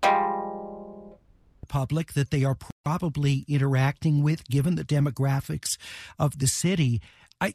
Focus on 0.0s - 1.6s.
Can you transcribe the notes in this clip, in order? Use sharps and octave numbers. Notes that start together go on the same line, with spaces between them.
F3 G3 G#3